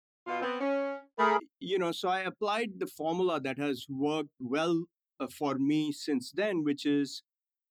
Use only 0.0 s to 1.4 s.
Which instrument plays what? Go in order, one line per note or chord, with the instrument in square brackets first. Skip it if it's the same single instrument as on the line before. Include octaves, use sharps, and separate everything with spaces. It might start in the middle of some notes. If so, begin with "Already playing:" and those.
[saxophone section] B2 F4
B3 C4
C#4
[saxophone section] A3 [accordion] G#4 A#4 B5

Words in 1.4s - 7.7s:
you know, so I applied the formula that has worked well for me since then, which is,